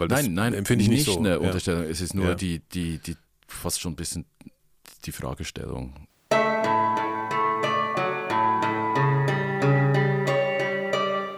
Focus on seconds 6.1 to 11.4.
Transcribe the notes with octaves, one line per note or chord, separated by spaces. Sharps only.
A3 E5
A2
A2
A3
A3 D5
F#3
A2
A2
C#3
G3
C#3
G3
G3 C#5
G3
G3 D5